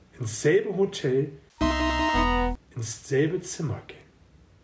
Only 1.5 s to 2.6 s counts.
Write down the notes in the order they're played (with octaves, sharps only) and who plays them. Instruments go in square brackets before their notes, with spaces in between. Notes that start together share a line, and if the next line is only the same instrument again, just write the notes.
[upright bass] C2 B2 [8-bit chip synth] D#4 E5 C6 [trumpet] A#5
[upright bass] E1 [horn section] B3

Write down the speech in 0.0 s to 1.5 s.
ins selbe Hotel,